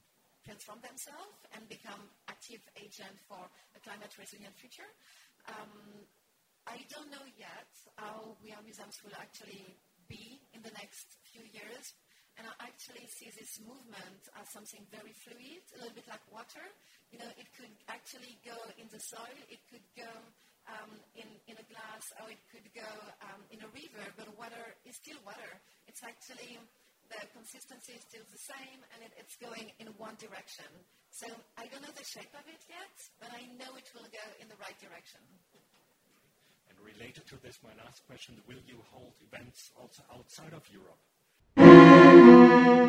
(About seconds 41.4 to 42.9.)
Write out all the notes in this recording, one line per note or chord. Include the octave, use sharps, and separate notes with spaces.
E3 F3 C#4 F4
B3